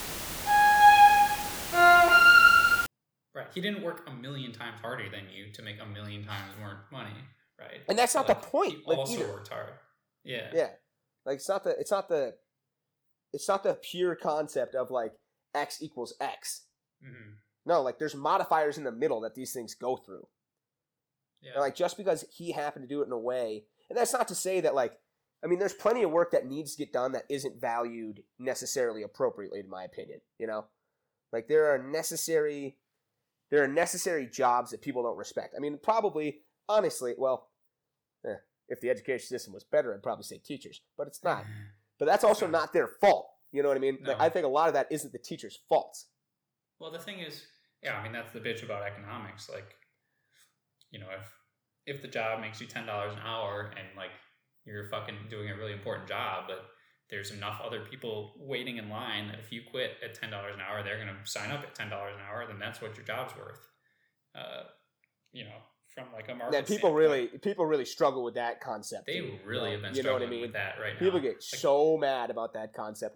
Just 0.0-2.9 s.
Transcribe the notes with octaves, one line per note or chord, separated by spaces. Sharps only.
G#5
F4
F6